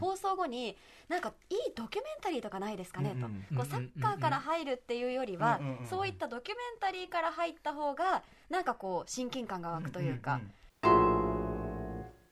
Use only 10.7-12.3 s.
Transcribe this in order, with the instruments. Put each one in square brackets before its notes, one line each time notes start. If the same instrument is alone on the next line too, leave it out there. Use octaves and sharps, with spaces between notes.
[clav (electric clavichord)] A#1 A2 A#5 [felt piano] F4 F#4 G#4 [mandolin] E5 C6